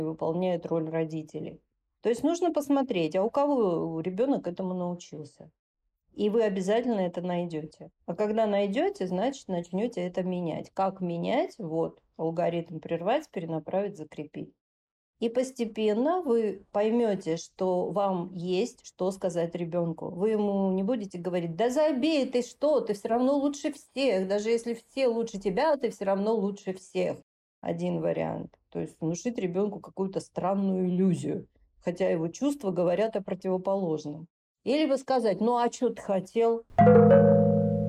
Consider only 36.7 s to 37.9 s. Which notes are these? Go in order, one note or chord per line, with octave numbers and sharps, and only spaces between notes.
A2 E3 G#3 F5
B4
A#4
C#5